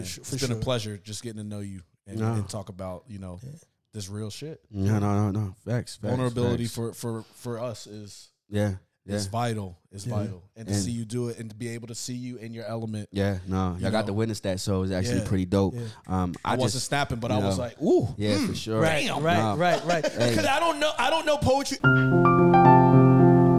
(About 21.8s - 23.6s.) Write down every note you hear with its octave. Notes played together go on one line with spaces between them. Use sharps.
C3 F6
F3
D6
F3
G5
C3 A5
C3
F3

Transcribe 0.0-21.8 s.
su- it's for been sure. a pleasure just getting to know you and, No. and talk about, you know, this real shit. No, no, no, no. Facts. facts Vulnerability facts. for for for us is yeah. Is Yeah. vital. Is vital, and to And- see you do it, and to be able to see you in your element. Yeah, no, y'all got know. to witness that, so it's actually Yeah, pretty dope. yeah. Um, I, I, wasn't just, snapping, but you I was like, ooh, yeah, for sure. Right, Damn. right, No. right, right. Hey. Because I don't know, I don't know poetry